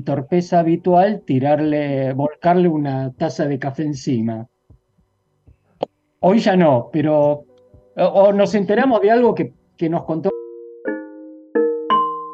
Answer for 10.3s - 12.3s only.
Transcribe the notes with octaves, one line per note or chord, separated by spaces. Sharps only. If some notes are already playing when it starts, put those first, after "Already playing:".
Already playing: F4 A#4
D#4 G#4 C5
D#4 A#4
C6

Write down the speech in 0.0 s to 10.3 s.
torpeza habitual tirarle, volcarle una taza de café encima. Hoy ya no, pero o, nos enteramos de algo que, que, nos contó